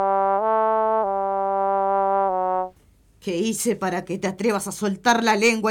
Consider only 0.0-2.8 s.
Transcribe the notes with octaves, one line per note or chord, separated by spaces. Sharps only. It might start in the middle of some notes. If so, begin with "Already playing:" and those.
Already playing: G3
A3
G3
F#3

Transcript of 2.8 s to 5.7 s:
¿Qué hice para que te atrevas a soltar la lengua,